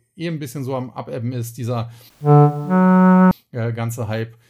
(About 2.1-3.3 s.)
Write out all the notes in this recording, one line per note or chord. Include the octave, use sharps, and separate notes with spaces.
D3
F#3